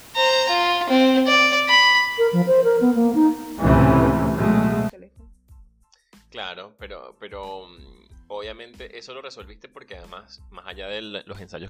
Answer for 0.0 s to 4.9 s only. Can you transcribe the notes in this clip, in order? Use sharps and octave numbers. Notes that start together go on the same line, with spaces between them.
C5 A#5
F4
C4
D5
B5
A#4
F3
C5
A#4
B3
A#3
D#4
C#2 A2 C3 E3 A3 C#4
B2 F#3 G#3 A3